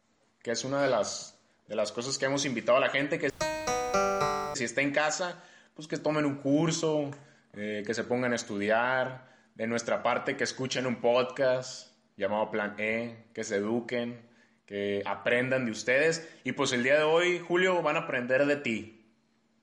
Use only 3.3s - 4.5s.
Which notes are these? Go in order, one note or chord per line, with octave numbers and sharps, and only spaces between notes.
D#4
B3
G3
D3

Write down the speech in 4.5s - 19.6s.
si está en casa, pues que tomen un curso, eh, que se pongan a estudiar, de nuestra parte que escuchen un podcast llamado Plan E, que se eduquen, que aprendan de ustedes. Y pues el día de hoy, Julio, van a aprender de ti.